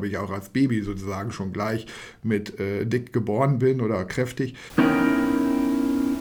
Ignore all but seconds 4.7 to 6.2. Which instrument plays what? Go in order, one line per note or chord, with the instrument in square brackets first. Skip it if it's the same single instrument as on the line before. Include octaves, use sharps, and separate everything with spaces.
[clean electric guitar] B3 C#4 D#4 E4 A#4 G5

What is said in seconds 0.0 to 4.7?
ich auch als Baby sozusagen schon gleich mit äh, dick geboren bin oder kräftig.